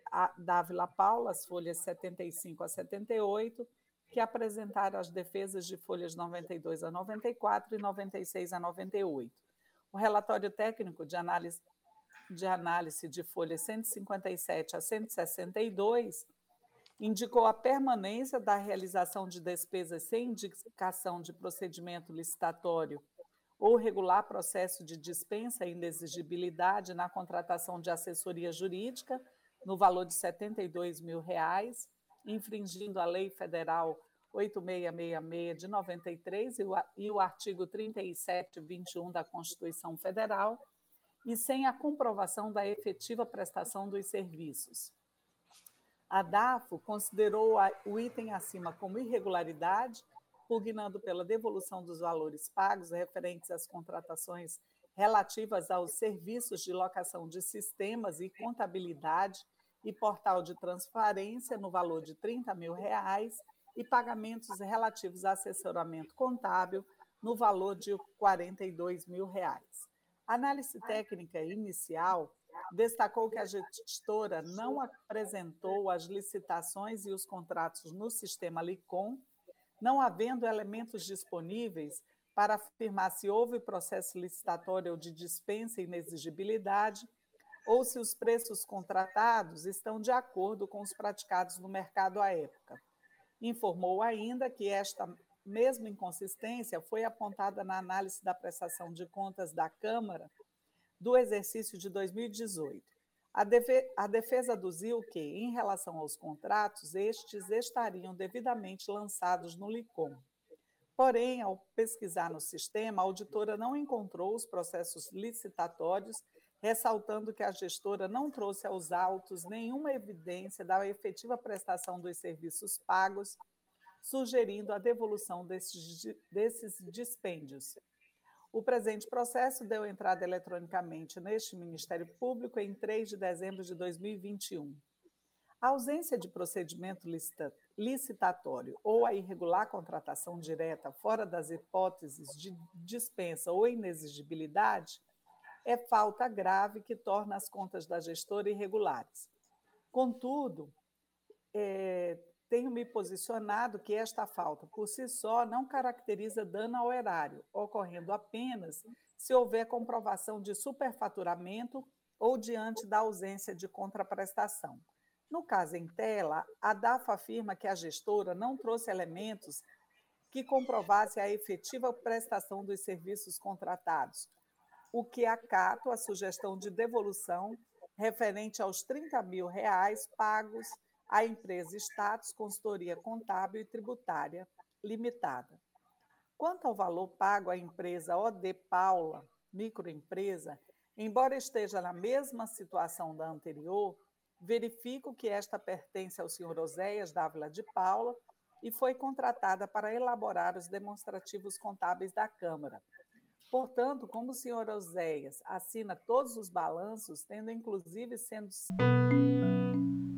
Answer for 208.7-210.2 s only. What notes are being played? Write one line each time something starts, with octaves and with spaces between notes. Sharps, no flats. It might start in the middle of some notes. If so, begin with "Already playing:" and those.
Already playing: F#3
B2 B3
C#4
F#3
C#4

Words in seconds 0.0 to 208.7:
Dávila Paula, as folhas 75 a 78, que apresentaram as defesas de folhas 92 a 94 e 96 a 98. O relatório técnico de análise de, análise de folhas 157 a 162 indicou a permanência da realização de despesas sem indicação de procedimento licitatório ou regular processo de dispensa e inexigibilidade na contratação de assessoria jurídica no valor de 72 mil reais, infringindo a Lei Federal 8666 de 93 e o, e o artigo 3721 da Constituição Federal, e sem a comprovação da efetiva prestação dos serviços. A DAFO considerou o item acima como irregularidade, pugnando pela devolução dos valores pagos referentes às contratações relativas aos serviços de locação de sistemas e contabilidade e portal de transparência no valor de 30 mil reais e pagamentos relativos a assessoramento contábil no valor de 42 mil reais. Análise técnica inicial destacou que a gestora não apresentou as licitações e os contratos no sistema LICOM, não havendo elementos disponíveis para afirmar se houve processo licitatório ou de dispensa e inexigibilidade, ou se os preços contratados estão de acordo com os praticados no mercado à época. Informou ainda que esta mesma inconsistência foi apontada na análise da prestação de contas da Câmara do exercício de 2018. A, defesa aduziu que, em relação aos contratos, estes estariam devidamente lançados no LICOM. Porém, ao pesquisar no sistema, a auditora não encontrou os processos licitatórios, ressaltando que a gestora não trouxe aos autos nenhuma evidência da efetiva prestação dos serviços pagos, sugerindo a devolução desses, desses dispêndios. O presente processo deu entrada eletronicamente neste Ministério Público em 3 de dezembro de 2021. A ausência de procedimento licitatório ou a irregular contratação direta fora das hipóteses de dispensa ou inexigibilidade é falta grave que torna as contas da gestora irregulares. Contudo, é, tenho me posicionado que esta falta, por si só, não caracteriza dano ao erário, ocorrendo apenas se houver comprovação de superfaturamento ou diante da ausência de contraprestação. No caso em tela, a DAFA afirma que a gestora não trouxe elementos que comprovasse a efetiva prestação dos serviços contratados, o que acato a sugestão de devolução referente aos 30 mil reais pagos à empresa Status Consultoria Contábil e Tributária Limitada. Quanto ao valor pago à empresa OD Paula, microempresa, embora esteja na mesma situação da anterior, verifico que esta pertence ao senhor Oséias Dávila de Paula e foi contratada para elaborar os demonstrativos contábeis da Câmara. Portanto, como o senhor Oséias assina todos os balanços, tendo inclusive sendo,